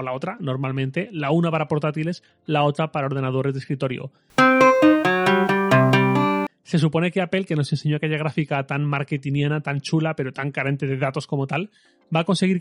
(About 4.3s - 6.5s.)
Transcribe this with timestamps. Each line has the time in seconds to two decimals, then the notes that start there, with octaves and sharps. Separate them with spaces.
4.38 C4
4.61 C5
4.82 D#4
5.05 F#3
5.26 G3
5.49 G3
5.71 C3
5.93 G3
6.15 D4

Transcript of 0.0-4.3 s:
la otra, normalmente, la una para portátiles, la otra para ordenadores de escritorio.